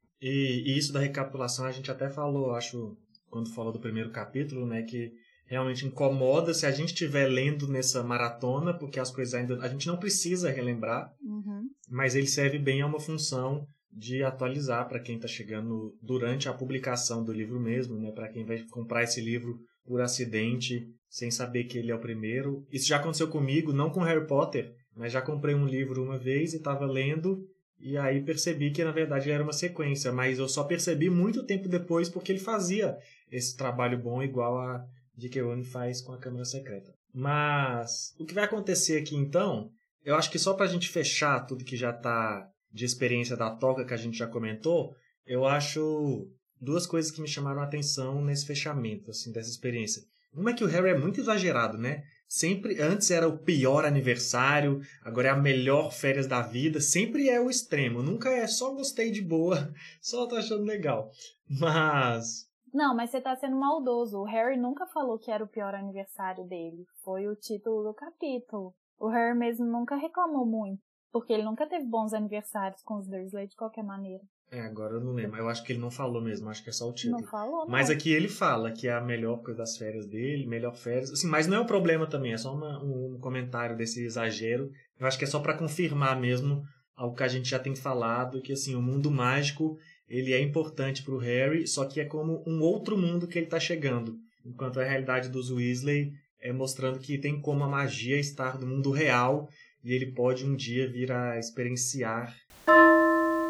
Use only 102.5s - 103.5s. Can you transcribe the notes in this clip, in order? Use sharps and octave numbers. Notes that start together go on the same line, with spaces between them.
E4 D#5 C6 E6 A6